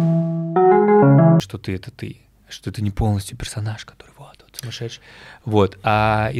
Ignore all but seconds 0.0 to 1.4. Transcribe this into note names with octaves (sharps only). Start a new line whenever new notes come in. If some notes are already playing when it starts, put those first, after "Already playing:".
Already playing: E3
F#3
G#3
G#3
C#3
E3